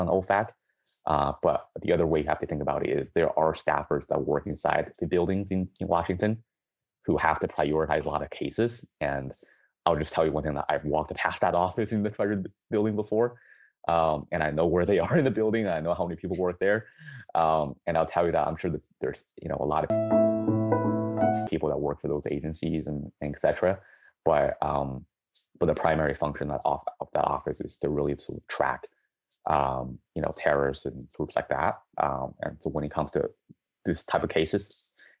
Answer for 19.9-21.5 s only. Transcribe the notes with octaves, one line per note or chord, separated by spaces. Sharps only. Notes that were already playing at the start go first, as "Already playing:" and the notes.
Already playing: A2 E5
A3 E4 E5
A2
B4
A3 E4
E5
A2 F#5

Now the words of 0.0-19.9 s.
on OFAC. Uh, but the other way you have to think about it is there are staffers that work inside the buildings in, in Washington who have to prioritize a lot of cases. And I'll just tell you one thing that I've walked past that office in the Treasury building before um, and I know where they are in the building. I know how many people work there, um, and I'll tell you that I'm sure that there's you know a lot of